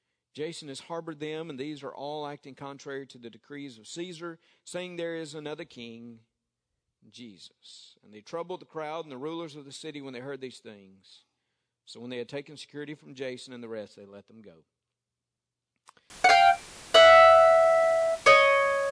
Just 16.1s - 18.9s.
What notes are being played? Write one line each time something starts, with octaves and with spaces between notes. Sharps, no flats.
F#5
F5 G5
E5 F#5
C#5 D#5